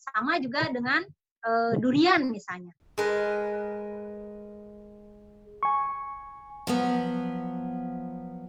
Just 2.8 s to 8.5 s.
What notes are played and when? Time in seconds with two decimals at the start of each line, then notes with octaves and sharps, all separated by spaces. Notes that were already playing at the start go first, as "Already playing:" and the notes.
2.98 G#3 A#4 B4
5.63 G#5 C#6
6.67 F3 F#3 B3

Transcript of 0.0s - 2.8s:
Sama juga dengan uh, durian misalnya.